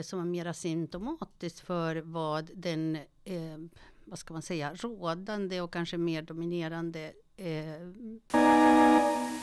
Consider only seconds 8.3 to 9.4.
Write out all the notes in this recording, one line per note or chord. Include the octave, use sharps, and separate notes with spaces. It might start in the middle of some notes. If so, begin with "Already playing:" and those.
B3 D#4 D5 G#5 A#5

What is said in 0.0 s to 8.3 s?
som mer symptomatiskt för vad den, eh, vad ska man säga, rådande och kanske mer dominerande eh,